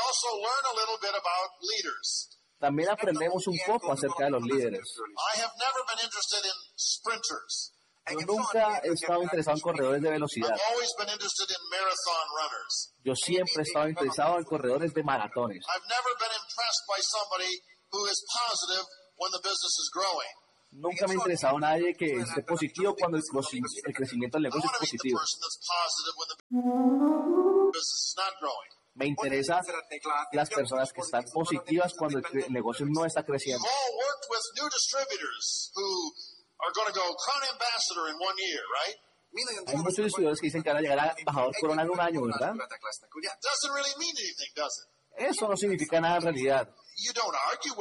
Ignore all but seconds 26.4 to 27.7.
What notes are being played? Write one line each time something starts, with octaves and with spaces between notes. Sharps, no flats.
B3
B3
C4
C#4
D4
D#4
F4
F#4
G4
G4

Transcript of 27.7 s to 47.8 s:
Me interesa las personas que están positivas cuando el negocio no está creciendo. You've all worked with new distributors who are going to go crown ambassador in one year, right? Hay muchos distribuidores que dicen que van a llegar a embajador corona en un año, ¿verdad? Eso no significa nada en realidad.